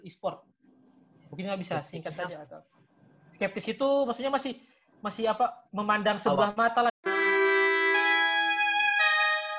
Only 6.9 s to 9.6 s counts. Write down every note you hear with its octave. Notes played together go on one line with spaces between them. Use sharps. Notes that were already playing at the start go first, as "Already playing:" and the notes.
E4 G4
G#5
D#5